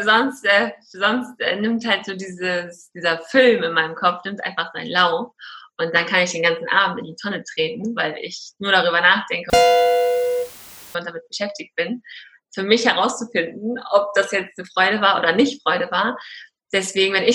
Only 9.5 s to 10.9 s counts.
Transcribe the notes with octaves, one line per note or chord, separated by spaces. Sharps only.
B4 F5